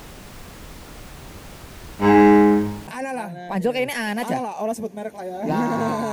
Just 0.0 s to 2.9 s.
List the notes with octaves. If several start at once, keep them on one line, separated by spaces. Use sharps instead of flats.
G#2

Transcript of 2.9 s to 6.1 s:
Ana lah. Panjul kayaknya anak Ana aja. lah, ora sebut merek lah ya. Lah.